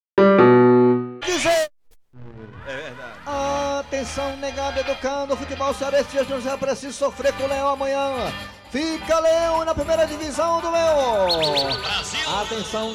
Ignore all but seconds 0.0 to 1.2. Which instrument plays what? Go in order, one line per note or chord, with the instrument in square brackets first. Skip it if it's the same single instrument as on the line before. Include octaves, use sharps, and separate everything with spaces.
[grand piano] G3
B2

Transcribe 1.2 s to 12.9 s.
dizer. É verdade. Atenção, negado educando, o futebol cearense hoje não precisa sofrer com o Leão amanhã. Fica Leão na primeira divisão do meu. Atenção,